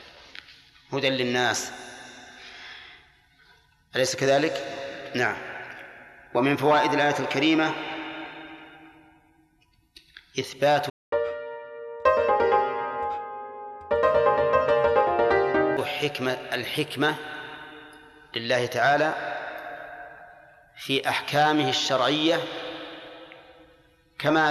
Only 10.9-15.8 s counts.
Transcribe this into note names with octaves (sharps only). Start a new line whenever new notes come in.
A#4 D5
C5 D#5
A#4 D5
G#4 C5
G4 A#4
G#4 C5
A#4 D5
C5 D#5
A#4 D5
G#4 C5
A#4 D5
C5 D#5
A#4 D5
A#4 D5
G#4 C5
F4 G#4
A#4 D5
G4 A#4
D#4 G4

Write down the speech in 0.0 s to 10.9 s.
هدى للناس. أليس كذلك؟ نعم. ومن فوائد الآية الكريمة إثبات